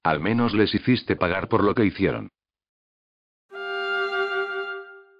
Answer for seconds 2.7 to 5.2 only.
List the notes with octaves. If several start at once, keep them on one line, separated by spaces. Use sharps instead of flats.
G4 F5